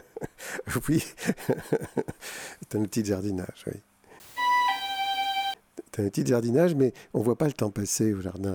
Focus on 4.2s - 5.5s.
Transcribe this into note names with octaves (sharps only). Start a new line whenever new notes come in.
B5
G5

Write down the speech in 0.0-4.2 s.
oui, c'est un outil de jardinage, oui.